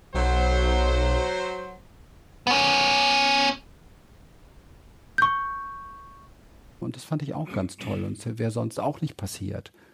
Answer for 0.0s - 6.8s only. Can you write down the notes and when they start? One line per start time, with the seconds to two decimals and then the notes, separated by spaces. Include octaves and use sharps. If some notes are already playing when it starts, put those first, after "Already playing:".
0.15 B1 F#3 C5
2.47 B3 C#4
5.18 C#6 G6